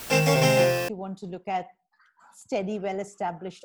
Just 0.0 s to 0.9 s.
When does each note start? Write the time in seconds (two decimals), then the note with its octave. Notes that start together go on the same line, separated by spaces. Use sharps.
0.10 D#3 G#3 C4
0.26 A#3 C#4
0.34 C3
0.42 G#3 C4
0.57 F2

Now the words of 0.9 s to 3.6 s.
you want to look at steady, well established